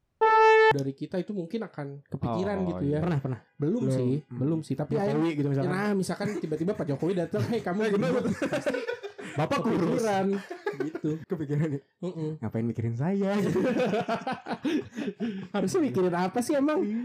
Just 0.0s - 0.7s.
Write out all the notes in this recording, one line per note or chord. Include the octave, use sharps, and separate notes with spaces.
A4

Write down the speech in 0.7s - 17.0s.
dari kita itu mungkin akan kepikiran Oh, gitu iya. ya. pernah pernah Belum, Belum. sih, Hmm. belum sih. Tapi Jokowi gitu misalkan Nah, misalkan tiba-tiba Pak Jokowi datang, "Hei, kamu pasti bapak kurus kepikiran." Gitu. kepikiran nih Mm-mm. ngapain mikirin saya. Harusnya mikirin apa sih emang?